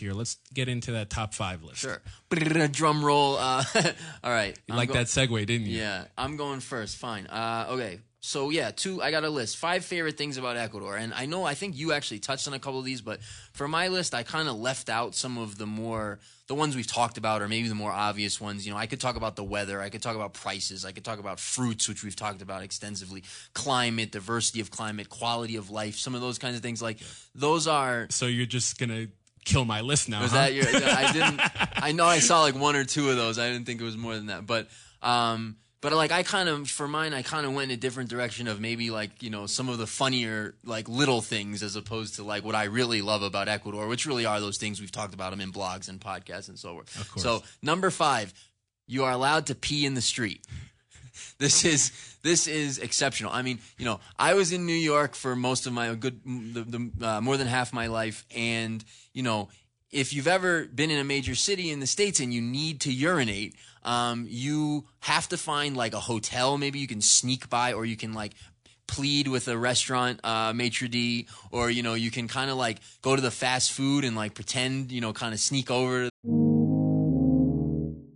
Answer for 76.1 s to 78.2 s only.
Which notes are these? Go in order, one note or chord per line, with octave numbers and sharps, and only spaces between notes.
G#2 D#3 A#3
C4
D#2 C#3 C4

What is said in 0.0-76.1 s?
here? Let's get into that top five list. Sure. Drum roll. Uh, all right. You like go- that segue, didn't you? Yeah, I'm going first. Fine. Uh, okay. So yeah, two. I got a list. Five favorite things about Ecuador, and I know I think you actually touched on a couple of these, but for my list, I kind of left out some of the more the ones we've talked about, or maybe the more obvious ones. You know, I could talk about the weather, I could talk about prices, I could talk about fruits, which we've talked about extensively, climate, diversity of climate, quality of life, some of those kinds of things. Like those are. So you're just gonna kill my list now? Was huh? that your? I didn't. I know I saw like one or two of those. I didn't think it was more than that, but. um but like I kind of for mine I kind of went in a different direction of maybe like you know some of the funnier like little things as opposed to like what I really love about Ecuador which really are those things we've talked about them in blogs and podcasts and so forth. So number 5 you are allowed to pee in the street. This is this is exceptional. I mean, you know, I was in New York for most of my good the, the uh, more than half my life and you know, if you've ever been in a major city in the states and you need to urinate, um, you have to find like a hotel. Maybe you can sneak by, or you can like plead with a restaurant uh, maitre d, or you know you can kind of like go to the fast food and like pretend you know kind of sneak over to